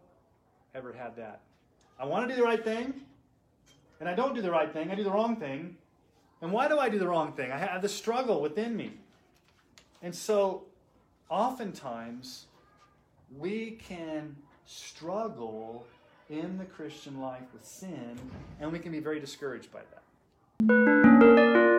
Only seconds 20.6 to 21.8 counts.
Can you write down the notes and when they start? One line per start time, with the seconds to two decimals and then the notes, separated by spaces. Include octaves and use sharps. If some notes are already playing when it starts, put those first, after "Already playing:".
Already playing: A3
20.69 B4
20.87 D4
21.04 A#3 C#4
21.21 A#4
21.37 D5
21.55 F4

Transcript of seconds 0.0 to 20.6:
ever had that? I want to do the right thing, and I don't do the right thing. I do the wrong thing. And why do I do the wrong thing? I have the struggle within me. And so, oftentimes, we can struggle in the Christian life with sin, and we can be very discouraged by that.